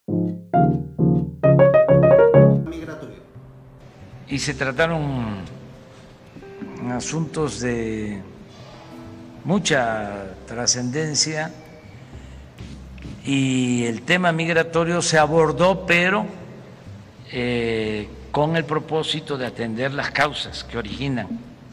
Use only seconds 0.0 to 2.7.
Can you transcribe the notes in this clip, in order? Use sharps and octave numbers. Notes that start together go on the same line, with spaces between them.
G#2 F3 G#3
D#2 C#3 F3 F5
D#2 C#3 F3
C#2 C#3 F3 D#5
C#5
D#5
C#2 C#3 F3 C#5
D#5
C#5
A#4
C#2 C#3 F3 G#3 C#5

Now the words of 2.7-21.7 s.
migratorio. Y se trataron asuntos de mucha trascendencia y el tema migratorio se abordó, pero eh, con el propósito de atender las causas que originan